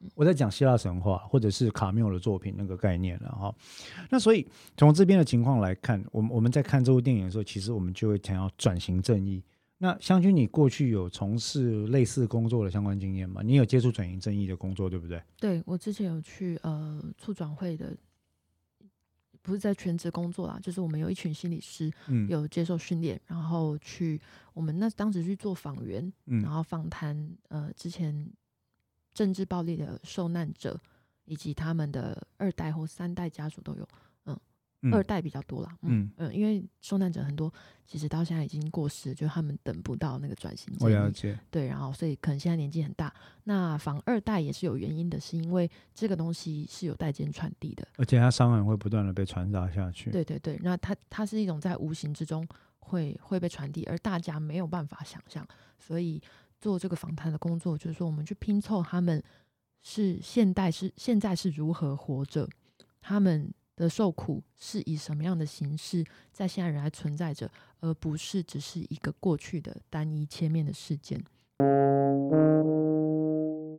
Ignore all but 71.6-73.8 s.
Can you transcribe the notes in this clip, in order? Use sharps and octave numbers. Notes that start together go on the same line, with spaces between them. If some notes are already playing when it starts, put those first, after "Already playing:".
Already playing: C#3
D#3
D#3